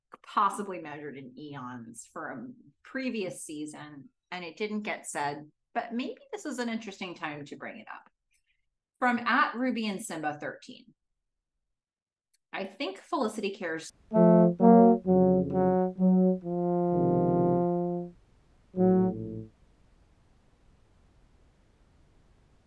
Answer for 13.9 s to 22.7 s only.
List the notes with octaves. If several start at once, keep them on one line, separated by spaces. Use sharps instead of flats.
F3 A3
F#3 A#3
F2 C#3 F#3
F#3
F#3
F3
C#2 C3 D#3
A#1 A2 F#3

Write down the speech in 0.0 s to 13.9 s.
possibly measured in eons for a previous season, and it didn't get said, but maybe this is an interesting time to bring it up. From at Ruby and Simba 13. I think Felicity cares